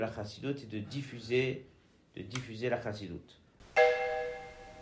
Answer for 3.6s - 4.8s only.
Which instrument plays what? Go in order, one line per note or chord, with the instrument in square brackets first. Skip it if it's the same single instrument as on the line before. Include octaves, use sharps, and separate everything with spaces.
[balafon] B4 D#5 G5